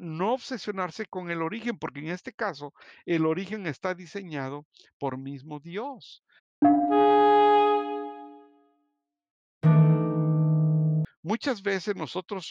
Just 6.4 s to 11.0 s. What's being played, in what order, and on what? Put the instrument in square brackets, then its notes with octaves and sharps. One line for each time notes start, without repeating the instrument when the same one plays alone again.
[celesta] D4 F5
[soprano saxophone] G#4
[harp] D#3 E3 A3 D4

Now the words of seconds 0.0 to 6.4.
no obsesionarse con el origen, porque en este caso el origen está diseñado por mismo Dios.